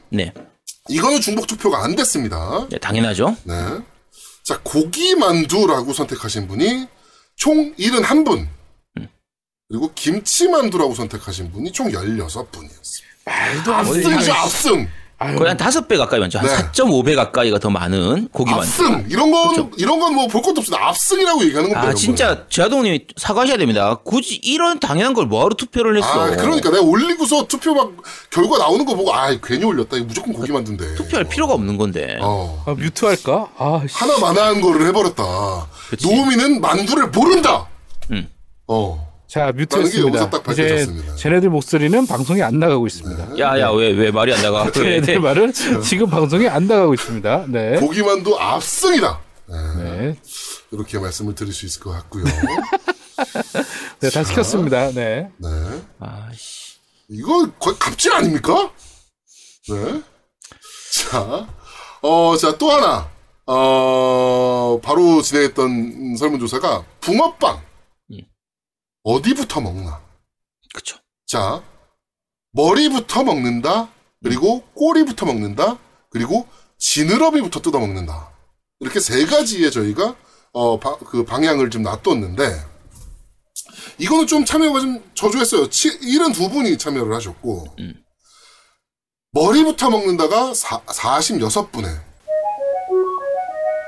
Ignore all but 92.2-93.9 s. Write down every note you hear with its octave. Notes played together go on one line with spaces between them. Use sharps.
D#5
G#5
C#5
F#5
F#4
C#6
C#5
F#5
D#5
F#5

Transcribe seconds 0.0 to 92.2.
네, 이거는 중복 투표가 안 됐습니다. 네 당연하죠. 네. 자, 고기만두라고 선택하신 분이 총 71분. 그리고 김치만두라고 선택하신 분이 총 16분이었습니다. 말도 안 돼. 압승이죠, 압승. 아유, 거의 한 다섯 배 가까이 많죠. 한 네. 4.5배 가까이가 더 많은 고기 만두. 압승. 이런 건, 이런 건 뭐 볼 것도 없습니다. 압승이라고 얘기하는 겁니다. 아 진짜 제아동님이 사과하셔야 됩니다. 굳이 이런 당연한 걸 뭐하러 투표를 했어? 거는. 아, 그러니까 내가 올리고서 투표 막 결과 나오는 거 보고, 아, 괜히 올렸다. 이거 무조건 고기 만두인데. 투표할 필요가 없는 건데. 어. 아, 뮤트 할까? 아, 씨. 하나 마나한 거를 해버렸다. 그치. 노우미는 만두를 모른다. 음. 어. 자게 뮤트했습니다. 이제. 쟤네들 목소리는 방송에 안 나가고 있습니다. 야야 왜 왜 말이 안 나가? 쟤네들 말은 지금 방송에 안 나가고 있습니다. 네. 고기만두 압승이다. 네. 네. 이렇게 말씀을 드릴 수 있을 것 같고요. 네, 다 시켰습니다. 네. 네. 아씨. 이거 거의 갑질 아닙니까? 네. 자, 어, 자, 또 하나. 어, 바로 진행했던 설문조사가 붕어빵. 음. 어디부터 먹나? 그쵸. 자, 머리부터 먹는다. 그리고 꼬리부터 먹는다. 그리고 지느러미부터 뜯어 먹는다. 이렇게 세 가지의 저희가 어, 바- 그 방향을 좀 놔뒀는데 이거는 좀 참여가 좀 저조했어요. 72분이 참여를 하셨고 머리부터 먹는다가 사, 46분의